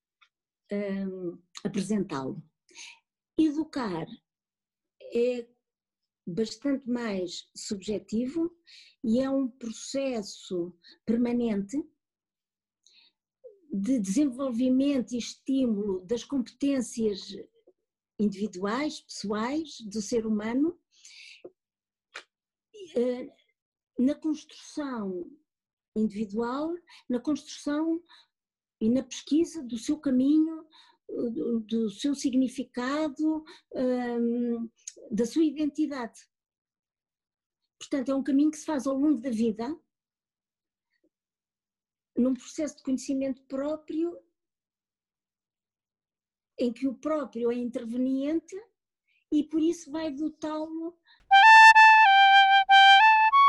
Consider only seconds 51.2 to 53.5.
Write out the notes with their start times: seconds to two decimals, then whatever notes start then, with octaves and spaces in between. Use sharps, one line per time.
51.31 G5
51.43 A5
51.75 A5
52.05 G5
52.69 G5
53.00 A5
53.32 C#6